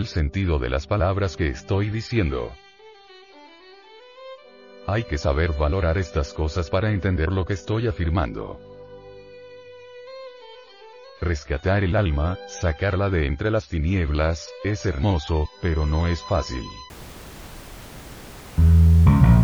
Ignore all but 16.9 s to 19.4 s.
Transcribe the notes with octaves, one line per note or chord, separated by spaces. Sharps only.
E2
C#2
A#1